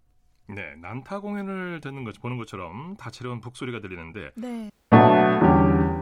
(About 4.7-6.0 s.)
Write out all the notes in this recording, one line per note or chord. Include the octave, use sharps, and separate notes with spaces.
B2 F#3 A3 D4 F#4
E2 D3 G3 C#4 G4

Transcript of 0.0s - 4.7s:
네, 난타 공연을 듣는 것 보는 것처럼 다채로운 북소리가 들리는데 네.